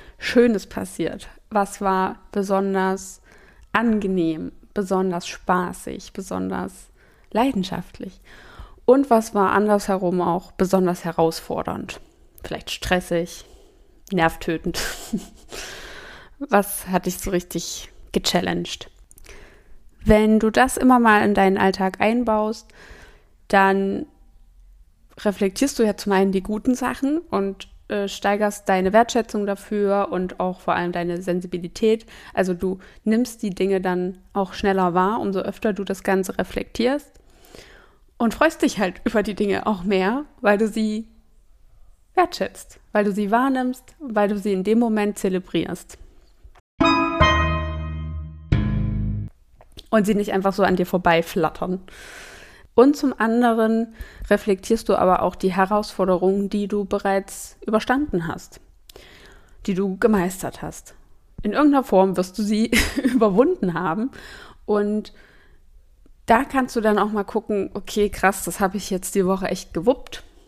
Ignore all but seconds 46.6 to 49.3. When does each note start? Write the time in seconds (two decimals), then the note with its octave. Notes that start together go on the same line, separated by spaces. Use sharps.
46.81 C#4 E4 D#6
47.20 D#2 D#5 C6
48.52 G#1 G#2 C3